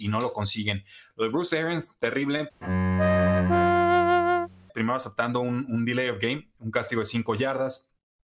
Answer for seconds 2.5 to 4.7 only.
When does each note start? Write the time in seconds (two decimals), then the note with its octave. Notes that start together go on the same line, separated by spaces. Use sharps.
2.62 F#2
2.99 D#5
3.49 F4